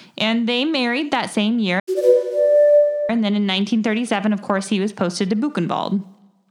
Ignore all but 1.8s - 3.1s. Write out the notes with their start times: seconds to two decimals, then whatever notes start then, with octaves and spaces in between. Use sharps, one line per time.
1.88 F#4
1.96 D5
2.02 B4
2.32 D5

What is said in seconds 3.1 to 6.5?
And then in 1937, of course, he was posted to Buchenwald.